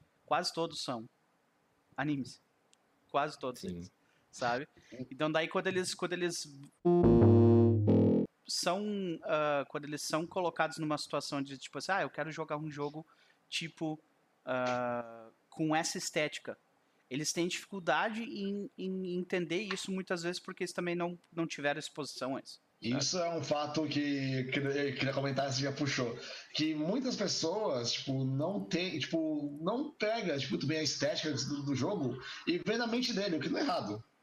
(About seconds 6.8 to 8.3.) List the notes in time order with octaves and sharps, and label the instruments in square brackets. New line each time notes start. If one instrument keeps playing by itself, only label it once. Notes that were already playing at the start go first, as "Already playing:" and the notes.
[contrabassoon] F3
[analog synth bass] A1 [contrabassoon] A#2
[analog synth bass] G#2
[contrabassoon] E1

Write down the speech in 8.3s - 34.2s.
são ah, quando eles são colocados numa situação de tipo assim, ah, eu quero jogar um jogo tipo ah, com essa estética. Eles têm dificuldade em, em entender isso muitas vezes porque eles também não, não tiveram exposição a isso. Isso é um fato que, que eu queria comentar, você já puxou. Que muitas pessoas, tipo, não tem, tipo, não pega, tipo, também a estética do, do jogo e vê na mente dele, o que não é errado.